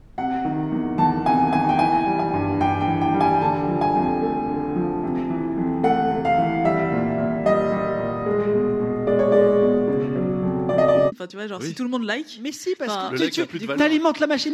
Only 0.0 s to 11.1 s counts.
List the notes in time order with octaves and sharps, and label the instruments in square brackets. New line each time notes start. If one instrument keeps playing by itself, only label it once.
[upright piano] C3 F#5
D#3
E2
E2 A5
C3 G#5
D#3 G#5
G5
E3 G#5
G3
G#5
G2
G2 G5
G5
E3
G5
G3
G#5
D3 A5
F3
G#5
F2
A3
D3
F3
C3
E3
F2
A3 F#5
C3
F5
E3
G3 E5
A#2
A#2
G3 D#5
G3
A#2
G#3
B2
B2
G#3 D5
C#5
G#3 D5
B2
C#3
F#3
F2
F2 D5
D#5
D5
C#3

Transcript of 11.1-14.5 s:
Enfin, tu vois, genre Oui. si tout le monde like. Mais si, parce Enfin, que tu- tu alimentes la machine.